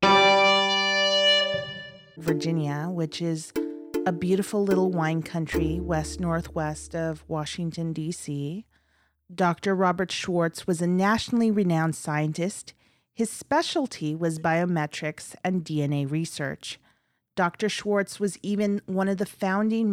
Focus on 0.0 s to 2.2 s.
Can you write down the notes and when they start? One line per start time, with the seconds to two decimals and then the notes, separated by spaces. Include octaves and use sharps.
0.03 G3 D5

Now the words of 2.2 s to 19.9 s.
Virginia, which is a beautiful little wine country west northwest of Washington, D.C. Dr. Robert Schwartz was a nationally renowned scientist. His specialty was biometrics and DNA research. Dr. Schwartz was even one of the founding